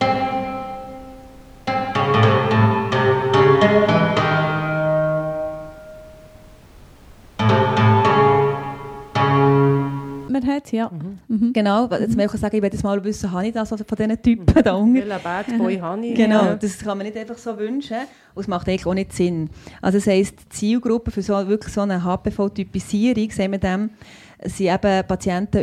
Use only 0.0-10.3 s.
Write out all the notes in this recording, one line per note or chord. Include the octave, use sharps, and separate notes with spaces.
C4
C4
C#3
A2
C3
A2
C3
C#3
G#3
E3
D#3
A2
C3
A2
C#3
C#3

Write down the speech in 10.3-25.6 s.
man hat, ja. Mhm. Genau, weil jetzt möchte ich sagen, ich will jetzt mal wissen, habe ich das also von diesen Typen da unten? welcher Bad Boy habe ich? Genau, Ja. das kann man nicht einfach so wünschen und es macht eigentlich auch nicht Sinn. Also das heisst, die Zielgruppe für so, wirklich so eine HPV-Typisierung, sagen wir dem, sind eben Patienten